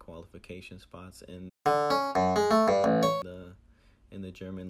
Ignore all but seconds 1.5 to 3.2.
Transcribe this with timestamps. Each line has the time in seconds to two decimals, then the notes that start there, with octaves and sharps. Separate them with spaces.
1.66 D3
1.90 C#4
2.15 F#2
2.36 G#3
2.51 A3
2.68 G2
2.84 A1
3.03 C#5